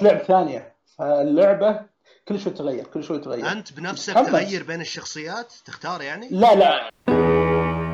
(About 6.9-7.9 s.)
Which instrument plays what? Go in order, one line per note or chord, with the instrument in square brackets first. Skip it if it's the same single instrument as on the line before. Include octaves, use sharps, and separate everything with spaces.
[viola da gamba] E2 [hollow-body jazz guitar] B3 D#4 G#4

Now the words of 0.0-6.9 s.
لعب ثانية. فاللعبة كل شوي تغير كل شوي تغير. أنت بنفسك. تغير بين الشخصيات؟ تختار يعني؟ لا لا